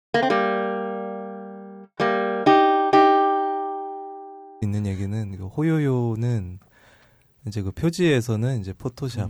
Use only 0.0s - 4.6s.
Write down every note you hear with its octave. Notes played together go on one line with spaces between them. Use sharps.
A#3
C4
G3 A#3
G3 A#3
D#4 G4
D#4 G4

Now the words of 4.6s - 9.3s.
있는 얘기는 그 호요요는 이제 그 표지에서는 이제 포토샵